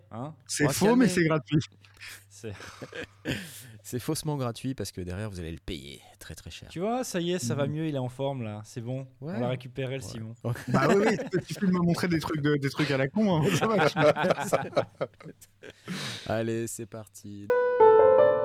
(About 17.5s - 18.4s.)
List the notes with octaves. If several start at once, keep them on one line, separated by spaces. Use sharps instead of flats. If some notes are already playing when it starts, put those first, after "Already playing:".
Already playing: B4
A4
C5
D5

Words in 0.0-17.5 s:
Hein C'est faux, calmer. mais c'est gratuit. C'est- faussement gratuit parce que derrière, vous allez le payer très très cher. tu vois, ça y est, ça va mieux, il est en forme là. C'est bon. Ouais. On l'a récupéré le Simon. Bah oui, oui, tu de me montrer des trucs, de- des trucs à la con. hein. Ça va, je- Allez, c'est parti.